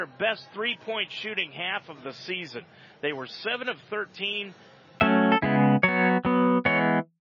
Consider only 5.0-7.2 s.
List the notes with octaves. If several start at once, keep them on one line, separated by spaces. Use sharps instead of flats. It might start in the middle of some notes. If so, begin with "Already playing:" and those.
F#3 A3 C#4 E5
A4
C#3 G#3 B3 E4
F#3 B3 C#5
F#3 B3
E3 G#3 B3 C#5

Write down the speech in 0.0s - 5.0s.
best three point shooting half of the season. They were 7 of 13